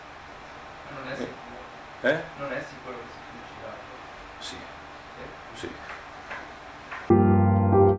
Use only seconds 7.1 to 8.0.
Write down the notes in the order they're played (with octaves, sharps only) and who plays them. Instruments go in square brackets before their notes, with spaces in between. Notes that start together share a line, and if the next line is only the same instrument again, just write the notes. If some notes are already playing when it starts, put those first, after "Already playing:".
Already playing: [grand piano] G2 F3 A#3 F4 G4
G4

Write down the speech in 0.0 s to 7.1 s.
Non è sicuro. Eh? Non è sicuro che si sia Sì, suicidato. sì.